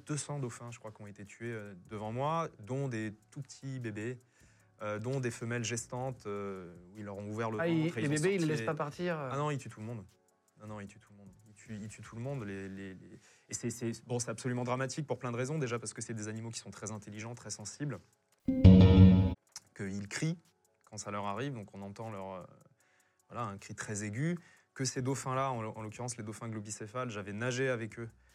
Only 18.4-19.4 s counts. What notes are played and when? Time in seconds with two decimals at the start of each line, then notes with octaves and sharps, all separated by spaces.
18.48 C4
18.64 F#2
18.80 F#2
18.96 F#2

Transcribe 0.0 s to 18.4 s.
200 dauphins, je crois, qui ont été tués euh, devant moi, dont des tout petits bébés, euh, dont des femelles gestantes, euh, où ils leur ont ouvert le Ah, ventre. et les ils bébés, ils ne sorti laissent les- pas partir. ah non, il tue tout le monde. Non, non, il tue tout le monde. Tue, il tue tout le monde. Et c'est, bon, absolument dramatique pour plein de raisons. Déjà parce que c'est des animaux qui sont très intelligents, très sensibles,